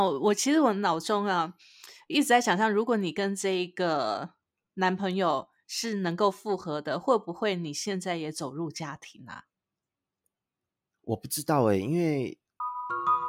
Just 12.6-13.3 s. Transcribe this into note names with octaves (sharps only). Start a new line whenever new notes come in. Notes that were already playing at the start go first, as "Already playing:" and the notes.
Already playing: B5 D#6
F4 B4 C#6 F6
B5 D#6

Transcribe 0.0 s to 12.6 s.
我我其实我脑中啊一直在想象，如果你跟这一个男朋友是能够复合的，会不会你现在也走入家庭啊？我不知道诶、因为